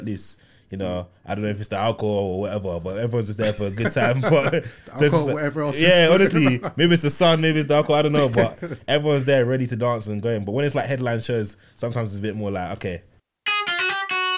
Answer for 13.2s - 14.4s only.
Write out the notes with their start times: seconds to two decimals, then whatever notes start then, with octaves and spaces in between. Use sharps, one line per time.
13.48 G#4
13.68 F4
13.79 F#4
13.89 G4
14.11 F#4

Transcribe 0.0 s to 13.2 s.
loose. You know, I don't know if it's the alcohol or whatever, but everyone's just there for a good time. But so alcohol, like- whatever else Yeah, honestly, maybe it's the sun, maybe it's the alcohol. I don't know, but everyone's there ready to dance and going. But when it's like headline shows, sometimes it's a bit more like okay.